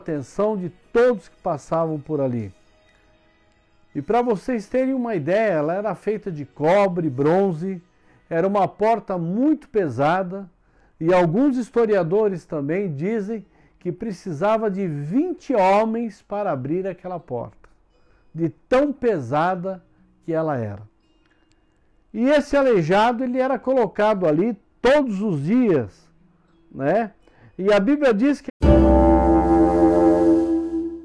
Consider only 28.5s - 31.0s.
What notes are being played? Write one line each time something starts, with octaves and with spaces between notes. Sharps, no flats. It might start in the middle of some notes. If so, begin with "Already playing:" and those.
C2 F2 C3 G#3 B3 D4 E4